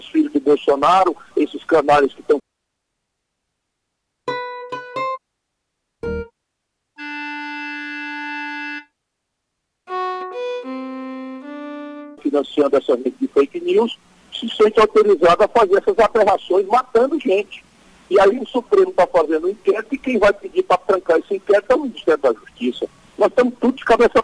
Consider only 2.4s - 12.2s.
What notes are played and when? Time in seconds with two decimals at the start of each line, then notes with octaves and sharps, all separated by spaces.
4.28 B4
4.72 B4
4.96 C5
6.03 D1 D#2 G3 A#4
6.98 D4 A5 G#6
9.88 F#4
10.33 B4
10.65 C4
11.44 D4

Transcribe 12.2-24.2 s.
financiando essa rede de fake news, se sentem autorizados a fazer essas aberrações matando gente. E aí o Supremo está fazendo um inquérito e quem vai pedir para trancar esse inquérito é o Ministério da Justiça. Nós estamos tudo de cabeça